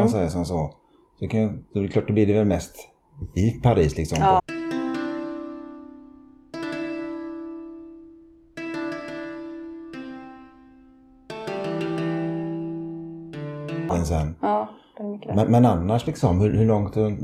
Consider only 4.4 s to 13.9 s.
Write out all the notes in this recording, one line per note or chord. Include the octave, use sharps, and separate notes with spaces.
E4
C4
D4
E4
D4
E4
E4
D4
E4
D4
C4
A3
G3
E3
G3
E3
D3
E3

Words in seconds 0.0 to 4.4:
man säger som så. Så, kan, så är det klart, då blir det väl mest i Paris liksom. Ja.